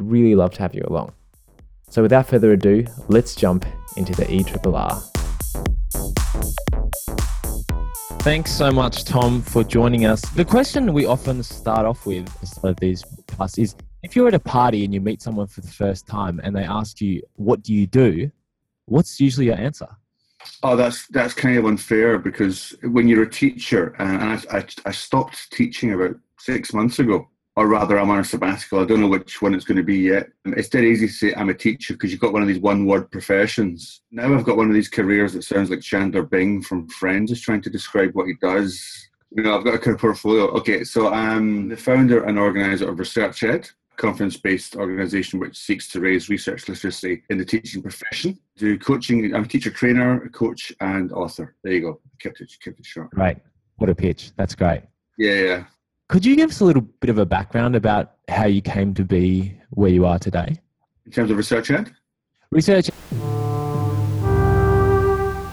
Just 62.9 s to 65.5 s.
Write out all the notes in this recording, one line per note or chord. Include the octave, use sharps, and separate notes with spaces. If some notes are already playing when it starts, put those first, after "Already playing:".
A2 D3
G#2
C2 F2 G4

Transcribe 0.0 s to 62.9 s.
really love to have you along. So without further ado, let's jump into the ERRR. Thanks so much, Tom, for joining us. The question we often start off with of these podcasts is if you're at a party and you meet someone for the first time and they ask you, What do you do? What's usually your answer? Oh, that's that's kind of unfair because when you're a teacher, and I, I, I stopped teaching about six months ago, or rather, I'm on a sabbatical. I don't know which one it's going to be yet. Um, it's dead easy to say I'm a teacher because you've got one of these one word professions. Now I've got one of these careers that sounds like Chandler Bing from Friends is trying to describe what he does. You know, I've got a kind of portfolio. Okay, so I'm the founder and organizer of Research Ed, conference based organization which seeks to raise research literacy in the teaching profession. Do coaching, I'm a teacher trainer, a coach, and author. There you go. Kept it, kept it short. Right. What a pitch. That's great. Yeah, yeah. Could you give us a little bit of a background about how you came to be where you are today? In terms of research ed? Research